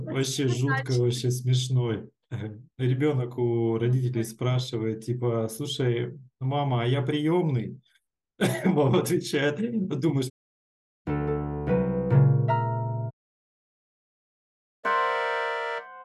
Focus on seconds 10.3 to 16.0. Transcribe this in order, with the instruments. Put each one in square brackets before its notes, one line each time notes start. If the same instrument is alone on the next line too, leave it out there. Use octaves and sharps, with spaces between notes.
[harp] D2 A4
A4
C2 F#3 B4 D#7
A#2 C#3 G#3
E5 A#5 F6
[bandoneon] A#4 D5 E5 [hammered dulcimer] C5 F#5